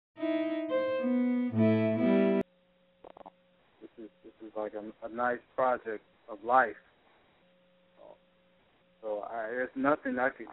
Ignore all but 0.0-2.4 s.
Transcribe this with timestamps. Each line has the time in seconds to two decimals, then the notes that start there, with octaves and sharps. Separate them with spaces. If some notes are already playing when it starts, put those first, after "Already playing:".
0.17 D#4 E4
0.70 C5
1.01 B3
1.53 A2 A3 E4
1.97 G3 B3 E4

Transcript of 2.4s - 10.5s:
This is this is like a, a nice project of life. So I, there's nothing I could.